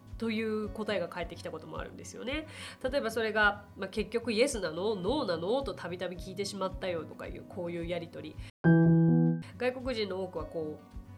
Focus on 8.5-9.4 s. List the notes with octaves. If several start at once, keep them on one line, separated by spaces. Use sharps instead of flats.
E3 G6
E3
B3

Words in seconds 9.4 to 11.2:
外国人の多くはこ